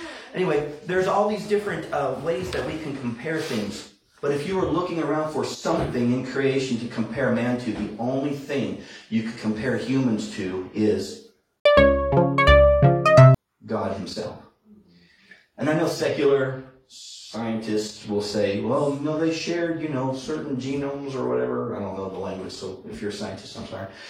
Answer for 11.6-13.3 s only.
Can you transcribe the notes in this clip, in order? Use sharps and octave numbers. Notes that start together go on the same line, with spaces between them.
D5
C#2 C#5
C#3 F3
C#5
C#2 D5
C#3 F3
D#5
C3 E5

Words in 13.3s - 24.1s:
God Himself. And I know secular scientists will say, well, you know, they shared, you know, certain genomes or whatever. I don't know the language, so if you're a scientist, I'm sorry.